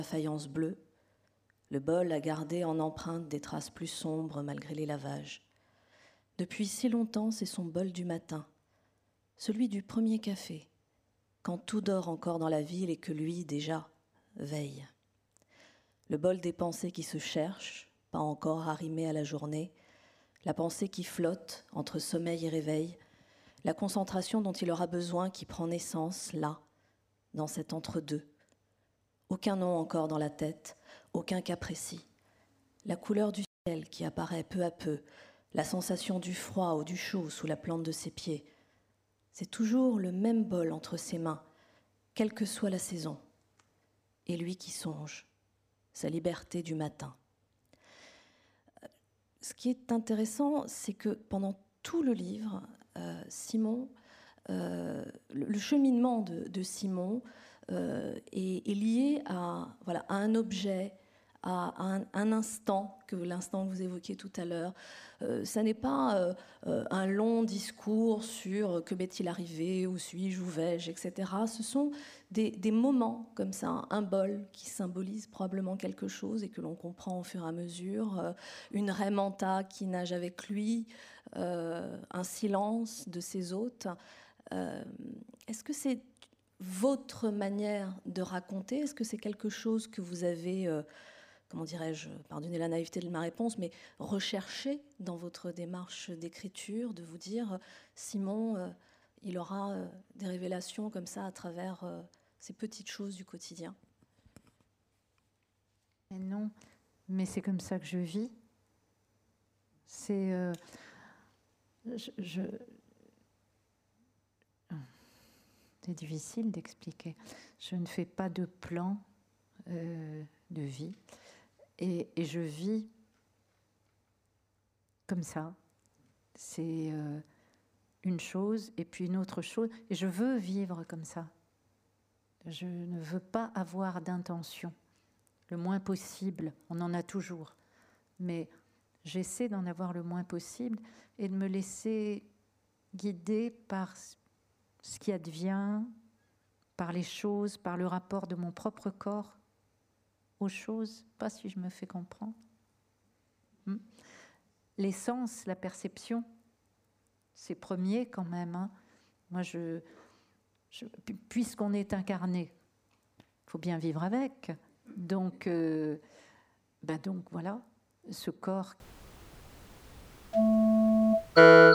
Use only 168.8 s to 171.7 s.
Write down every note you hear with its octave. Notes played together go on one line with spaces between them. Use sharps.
A3
E3 A4 F6 F#6